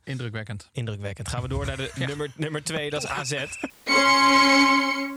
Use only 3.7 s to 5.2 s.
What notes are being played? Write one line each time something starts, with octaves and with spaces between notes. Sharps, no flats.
C#4 C6 C#7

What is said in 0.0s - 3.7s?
Indrukwekkend. Indrukwekkend. Gaan we door naar de nummer, nummer twee, dat is AZ.